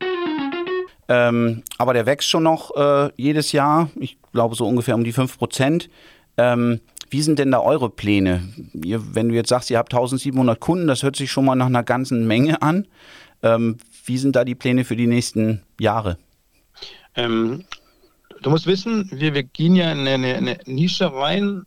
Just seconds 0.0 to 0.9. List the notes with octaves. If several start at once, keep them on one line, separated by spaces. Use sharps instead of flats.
F#4
F4
D#4
C#4
F4
F#4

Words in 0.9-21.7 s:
Ähm, aber der wächst schon noch äh, jedes Jahr. Ich glaube so ungefähr um die 5 Prozent. Ähm, wie sind denn da eure Pläne? Ihr, wenn du jetzt sagst, ihr habt 1700 Kunden, das hört sich schon mal nach einer ganzen Menge an. Ähm, wie sind da die Pläne für die nächsten Jahre? Ähm, du musst wissen, wir, wir gehen ja in eine, eine Nische rein.